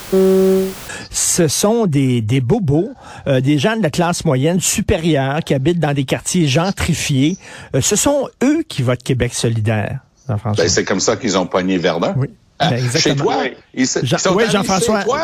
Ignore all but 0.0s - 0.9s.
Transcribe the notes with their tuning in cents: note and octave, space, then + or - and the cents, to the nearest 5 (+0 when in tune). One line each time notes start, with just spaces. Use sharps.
F#3 +45